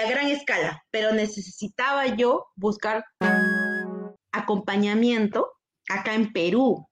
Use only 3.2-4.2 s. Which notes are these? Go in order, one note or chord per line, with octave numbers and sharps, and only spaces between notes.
F#3 G#3 F#4 G#6